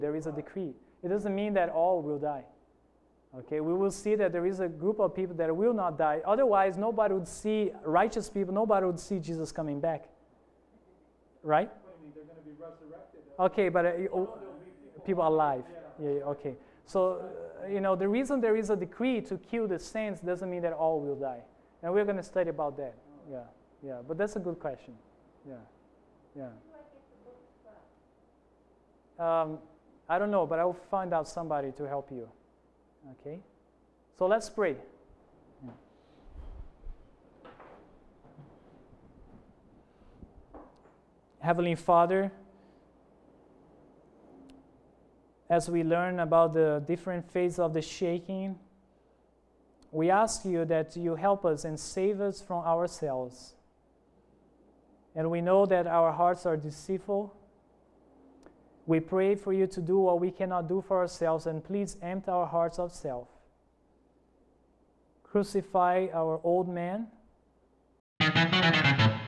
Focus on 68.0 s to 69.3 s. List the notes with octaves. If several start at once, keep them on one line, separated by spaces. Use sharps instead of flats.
D#3
E3
F#3
E3
D#3
C#3
A2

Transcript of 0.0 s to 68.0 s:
There is a decree. It doesn't mean that all will die. Okay, we will see that there is a group of people that will not die. Otherwise, nobody would see righteous people. Nobody would see Jesus coming back. Right? What do you mean, they're gonna be resurrected? Okay, but uh, Oh, no, there'll be people. alive. Yeah. Okay. So, uh, you know, the reason there is a decree to kill the saints doesn't mean that all will die. And we're going to study about that. Yeah, yeah. But that's a good question. Yeah, yeah. Do I get the books from? Um, I don't know, but I'll find out somebody to help you. Okay? So let's pray. Heavenly Father, as we learn about the different phases of the shaking, we ask you that you help us and save us from ourselves. And we know that our hearts are deceitful. We pray for you to do what we cannot do for ourselves, and please empty our hearts of self. Crucify our old man